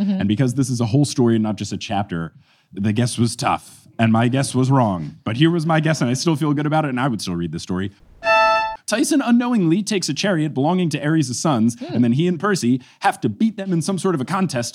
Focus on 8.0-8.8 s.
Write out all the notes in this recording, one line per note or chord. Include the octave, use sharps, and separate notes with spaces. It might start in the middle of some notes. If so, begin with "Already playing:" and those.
E5 A5